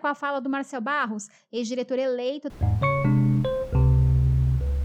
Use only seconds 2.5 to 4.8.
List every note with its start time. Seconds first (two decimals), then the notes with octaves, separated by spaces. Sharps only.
2.61 E2 G#2
2.81 C#3 C#5 C#6 C#7
3.04 C3 G#3 D4
3.45 C5
3.73 C#2 C3
4.61 C#2